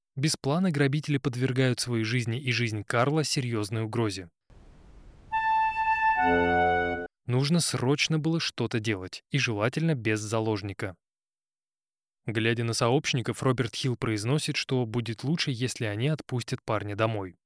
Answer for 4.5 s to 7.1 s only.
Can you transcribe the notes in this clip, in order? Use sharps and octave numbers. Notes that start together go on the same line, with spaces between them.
A5
F2 F#5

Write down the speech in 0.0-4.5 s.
Без плана грабители подвергают своей жизни и жизнь Карла серьезной угрозе.